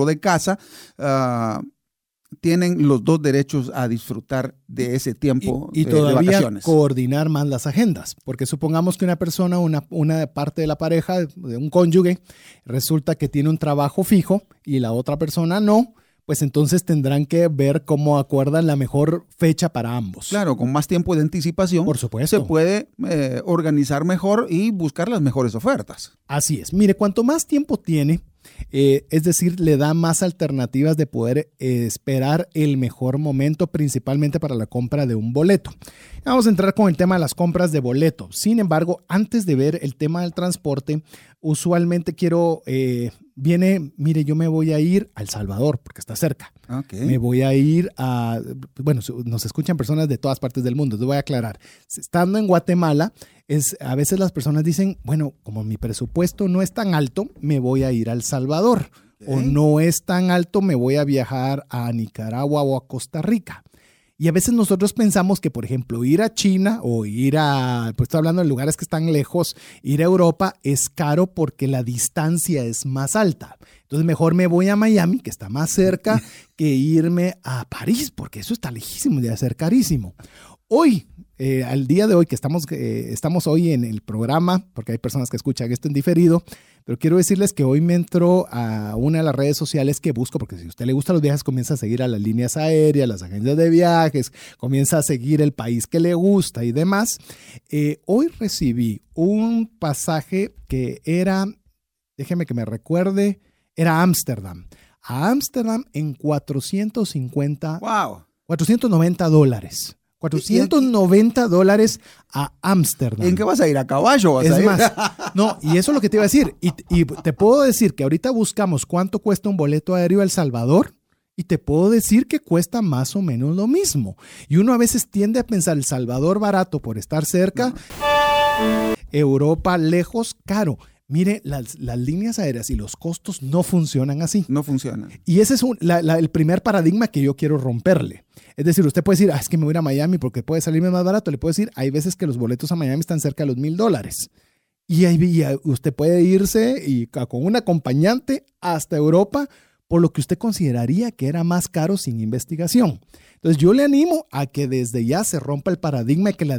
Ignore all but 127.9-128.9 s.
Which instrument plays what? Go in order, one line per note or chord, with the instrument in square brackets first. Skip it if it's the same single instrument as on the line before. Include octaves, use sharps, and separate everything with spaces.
[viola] D5 A5
A3 E4